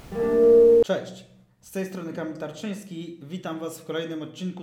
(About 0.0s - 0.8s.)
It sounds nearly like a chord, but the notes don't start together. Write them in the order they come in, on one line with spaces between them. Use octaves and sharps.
G3 A#3 A3 D4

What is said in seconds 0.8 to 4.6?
Cześć, z tej strony Kamil Tarczyński. Witam Was w kolejnym odcinku